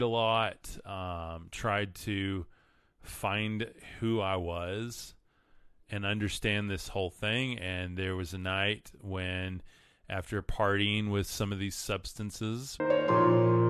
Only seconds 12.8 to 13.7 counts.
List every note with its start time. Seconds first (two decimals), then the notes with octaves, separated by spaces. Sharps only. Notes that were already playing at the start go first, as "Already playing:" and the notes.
Already playing: D#3 A#3 A#4 C5
12.90 C#5
13.08 A#2 F3 A#3 C6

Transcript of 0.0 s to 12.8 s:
a lot. Um, tried to find who I was and understand this whole thing. And there was a night when, after partying with some of these substances